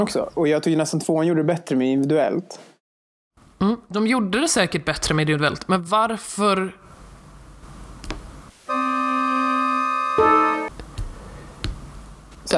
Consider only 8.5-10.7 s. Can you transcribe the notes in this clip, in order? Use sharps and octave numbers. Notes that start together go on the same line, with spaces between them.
C4 C5 D5 D#6
D#4 A4